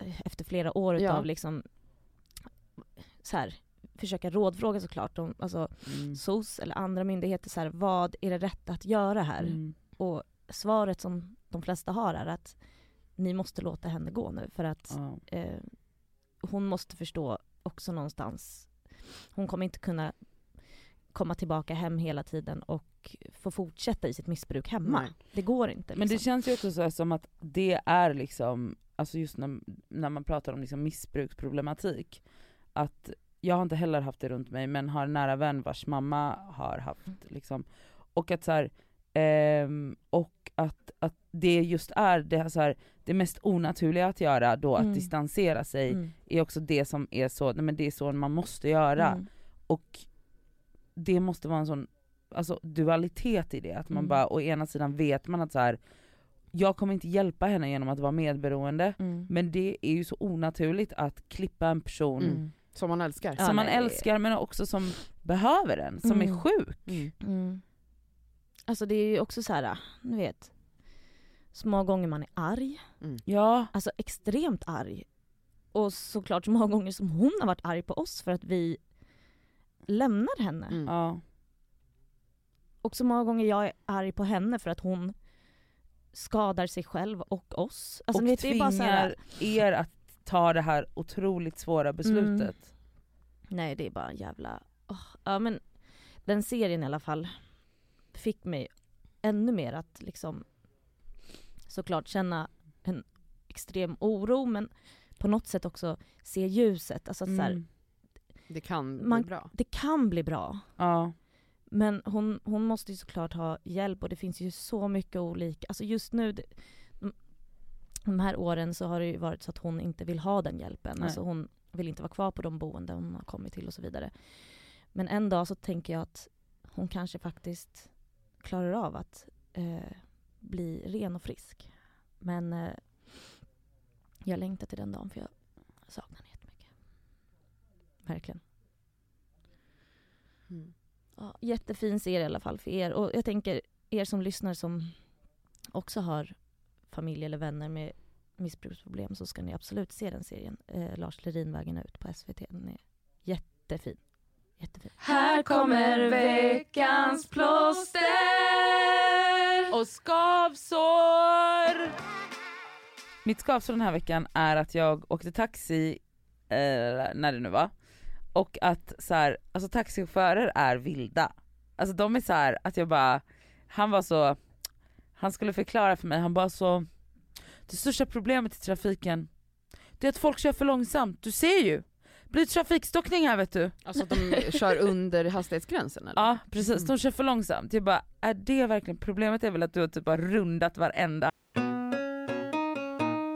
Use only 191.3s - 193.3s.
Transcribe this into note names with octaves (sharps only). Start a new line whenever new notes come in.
B2 B3
C#4
B2 C#4
D#4
C#4
A#2 D#4